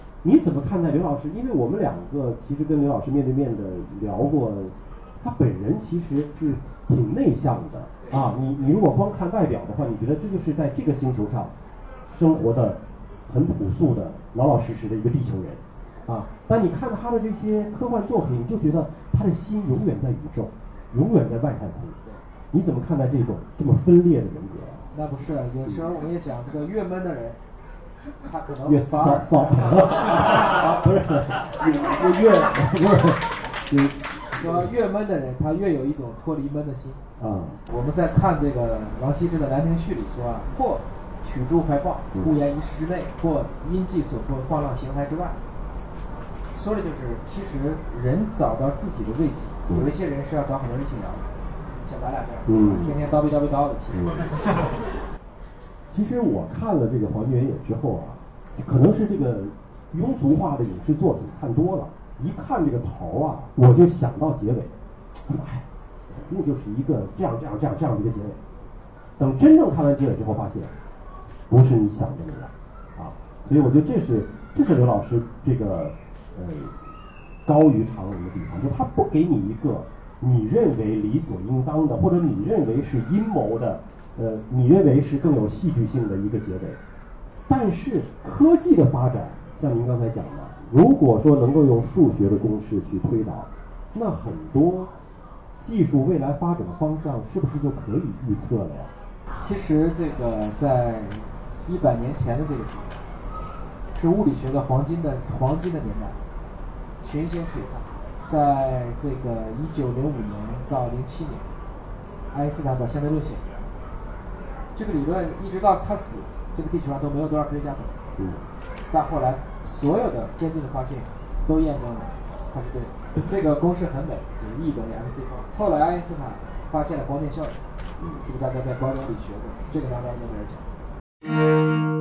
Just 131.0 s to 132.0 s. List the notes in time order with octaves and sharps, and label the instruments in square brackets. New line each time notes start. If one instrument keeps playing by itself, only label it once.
[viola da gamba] D#3 A#3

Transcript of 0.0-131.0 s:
你怎么看待刘老师？因为我们两个其实跟刘老师面对面的聊过，他本人其实是挺内向的啊。你你如果光看外表的话，你觉得这就是在这个星球上生活的很朴素的、老老实实的一个地球人啊。但你看他的这些科幻作品，你就觉得他的心永远在宇宙，永远在外太空。你怎么看待这种这么分裂的人格啊？那不是，有时候我们也讲这个越闷的人，他可能越骚骚啊， 不是，越越不是，你说越闷的人，他越有一种脱离闷的心。啊，我们在看这个王羲之的《兰亭序》里说啊，或取诸怀抱，不言一室之内；或因寄所迫，放浪形骸之外。说的就是，其实人找到自己的慰藉，有一些人是要找很多人一起聊的，像咱俩这样，嗯天天叨逼叨逼叨的，其实。其实我看了这个《黄金原野》之后啊，可能是这个庸俗化的影视作品看多了，一看这个头儿啊，我就想到结尾，哎，肯定就是一个这样这样这样这样的一个结尾。等真正看完结尾之后，发现不是你想的那样啊，所以我觉得这是这是刘老师这个呃高于常人的地方，就他不给你一个你认为理所应当的，或者你认为是阴谋的，呃，你认为是更有戏剧性的一个结尾。但是科技的发展，像您刚才讲的，如果说能够用数学的公式去推导，那很多技术未来发展的方向是不是就可以预测了呀？其实这个在一百年前的这个时候，是物理学的黄金的黄金的年代，群星璀璨。在这个一九零五年到零七年，爱因斯坦把相对论写出来。这个理论一直到他死，这个地球上都没有多少科学家懂。嗯，但后来所有的坚定的发现都验证了他是对的。这个公式很美，就是 E 等于 mc 方。后来爱因斯坦发现了光电效应，这个大家在高中里学过，这个拿到诺贝尔奖。